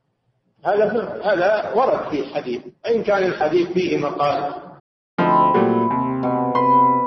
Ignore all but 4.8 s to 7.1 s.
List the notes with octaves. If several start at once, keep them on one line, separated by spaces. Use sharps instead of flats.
D2 F3 C4 D#4 E4
A#2 F#3 G3 A3
D#2 C3
B2
C3 B4 C6